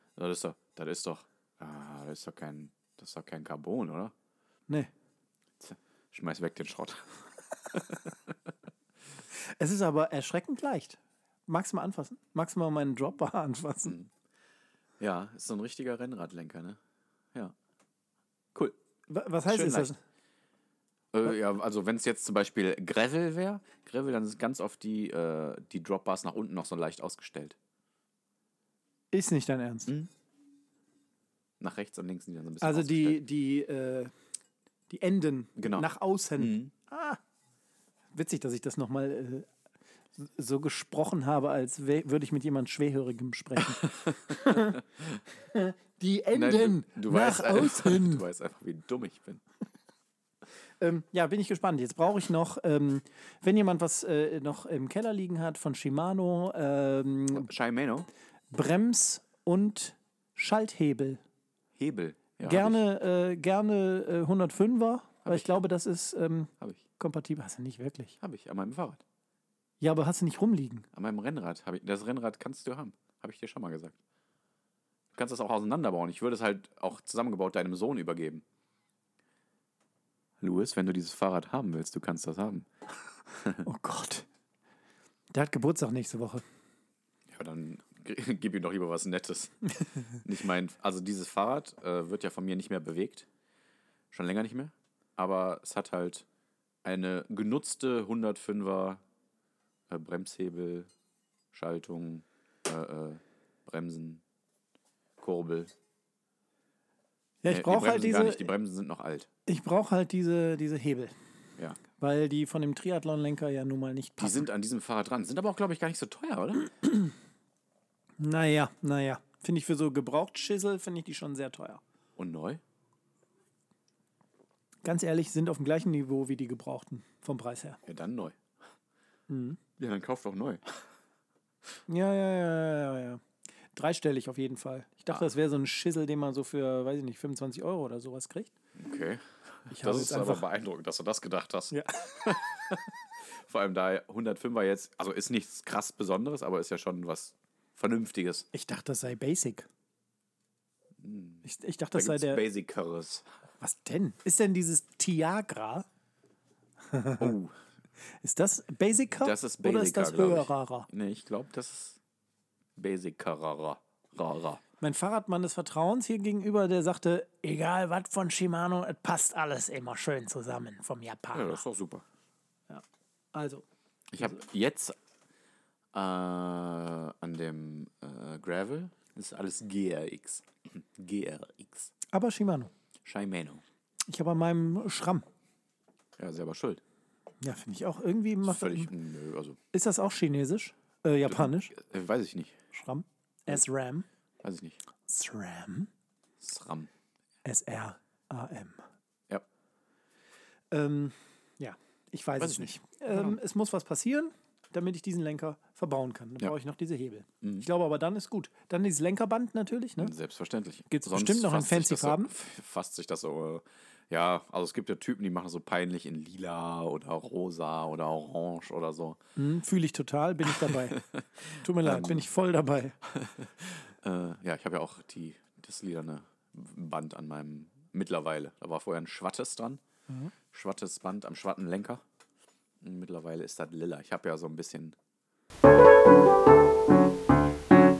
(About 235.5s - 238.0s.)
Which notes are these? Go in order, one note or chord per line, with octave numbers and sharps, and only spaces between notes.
D2 A4 C#5
B4
A4 C#5
D3 F#3 C#4 B4
G4
D2 A4
D3 F#3 C#4
D2
D3 F#3 C#4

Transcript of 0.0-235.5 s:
das ist doch, das ist doch, ah, das ist doch kein, das ist doch kein Carbon, oder? Nee, Schmeiß weg den Schrott. es ist aber erschreckend leicht. Magst du mal anfassen? Magst du mal meinen Dropper anfassen? Ja, ist so ein richtiger Rennradlenker, ne? Ja. Cool. Wa- Was heißt Schön ist das? Äh, ja, also wenn es jetzt zum Beispiel Gravel wäre, Gravel, dann sind ganz oft die, äh, die Dropbars nach unten noch so leicht ausgestellt. Ist nicht dein Ernst. Hm? Nach rechts und links sind die dann so ein bisschen Also die, die, äh, die Enden Genau. Mhm. nach außen. Ah, witzig, dass ich das nochmal äh, so gesprochen habe, als würde ich mit jemand Schwerhörigem sprechen. die Nein, Enden du, du, nach weißt einfach, außen. du weißt einfach, wie dumm ich bin. Ähm, ja, bin ich gespannt. Jetzt brauche ich noch, ähm, wenn jemand was äh, noch im Keller liegen hat von Shimano, ähm, Shimano, Brems- und Schalthebel. Hebel. Ja, gerne äh, gerne äh, 105er, weil ich glaube, das ist ähm, ich. kompatibel. Hast du nicht wirklich. Habe ich. An meinem Fahrrad. Ja, aber hast du nicht rumliegen. An meinem Rennrad. Hab ich, das Rennrad kannst du haben. Habe ich dir schon mal gesagt. Du kannst das auch auseinanderbauen. Ich würde es halt auch zusammengebaut deinem Sohn übergeben. Louis, wenn du dieses Fahrrad haben willst, du kannst das haben. Oh Gott. Der hat Geburtstag nächste Woche. Ja, dann gib ihm doch lieber was Nettes. nicht mein, also dieses Fahrrad äh, wird ja von mir nicht mehr bewegt. Schon länger nicht mehr. Aber es hat halt eine genutzte 105er äh, Bremshebel, Schaltung, äh, äh, Bremsen, Kurbel. Ja, ich die brauche halt diese, die Bremsen sind noch alt. ich brauche halt diese, diese Hebel, Ja. weil die von dem Triathlon-Lenker ja nun mal nicht Die passen. sind an diesem Fahrrad dran. Sind aber auch, glaube ich, gar nicht so teuer, oder? Naja, naja. Finde ich für so Gebrauchtschissel, finde ich die schon sehr teuer. Und neu? Ganz ehrlich, sind auf dem gleichen Niveau wie die Gebrauchten vom Preis her. Ja, dann neu. Mhm. Ja, dann kauf doch neu. Ja, ja, ja, ja, ja. Dreistellig auf jeden Fall. Ich Ah. dachte, das wäre so ein Schissel, den man so für, weiß ich nicht, 25 Euro oder sowas kriegt. Okay. Ich Das ist aber einfach. beeindruckend, dass du das gedacht hast. Ja. Vor allem da 105er jetzt, also ist nichts krass Besonderes, aber ist ja schon was Vernünftiges. Ich dachte, das sei Basic. Ich, ich dachte, Da das sei gibt's der. Basiceres. Was denn? Ist denn dieses Tiagra? Oh, Ist das Basicer? das ist Oder Basicer, ist das glaub ich. höherer? Nee, ich glaube, das ist Basicerer. Mein Fahrradmann des Vertrauens hier gegenüber, der sagte, egal was von Shimano, es passt alles immer schön zusammen vom Ja, Japaner. das ist doch super. Also, Ich habe jetzt äh, an dem äh, Gravel, das ist alles GRX. GRX. aber Shimano. Shimano. Ich habe an meinem Schramm. Ja, selber schuld. Ja, finde ich auch irgendwie macht Völlig, nö, also, Ist das auch chinesisch? Äh, japanisch? äh, weiß ich nicht. Schramm? SRAM? Weiß ich nicht. SRAM? SRAM. S-R-A-M. Ja. Ähm, ja, ich weiß, Weiß es ich nicht. nicht. Ähm, es muss was passieren, damit ich diesen Lenker verbauen kann. Dann Ja. Mhm. brauche ich noch diese Hebel. Ich glaube aber, dann ist gut. Dann dieses Lenkerband natürlich. Ne? Selbstverständlich. Gibt's Sonst bestimmt noch in fancy Farben? So, fasst sich das so, äh, ja, also es gibt ja Typen, die machen so peinlich in lila oder rosa oder orange oder so. Hm, Fühle ich total, bin ich dabei. Tut mir leid, bin ich voll dabei. Äh, ja, ich habe ja auch die, das lilane Band an meinem, mittlerweile. Da war vorher ein Schwattes dran. Schwattes Band am Schwattenlenker. Und mittlerweile ist das lila. Ich habe ja so ein bisschen